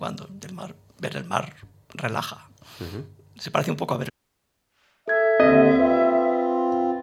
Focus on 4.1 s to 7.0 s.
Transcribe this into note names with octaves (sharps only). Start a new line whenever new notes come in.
A4 E5 G#6
D#2 D3 C4 D#5
C4 F4 B4